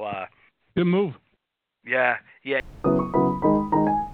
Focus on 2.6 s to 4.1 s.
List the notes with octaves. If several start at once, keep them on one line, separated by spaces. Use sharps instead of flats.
C#3 F#3 B3 E4 D#6
C#6
C#3 F#3 B3 E4 B5
D#3 G#3 D#4 B5
D#3 G#3 D#4 A#5
G#5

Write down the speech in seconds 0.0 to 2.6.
uh, good move. Yeah, yeah.